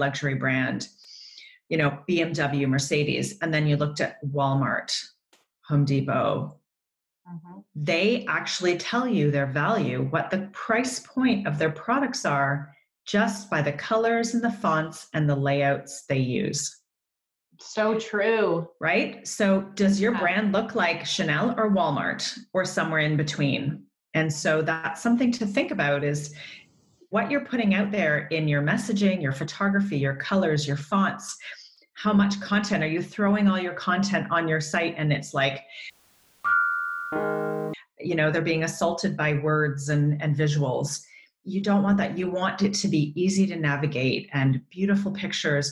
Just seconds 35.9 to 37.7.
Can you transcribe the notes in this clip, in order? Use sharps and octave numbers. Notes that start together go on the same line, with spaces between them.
D6 F6 F#6
D#3 G#3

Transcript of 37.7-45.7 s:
you know, they're being assaulted by words and, and visuals. You don't want that. You want it to be easy to navigate and beautiful pictures.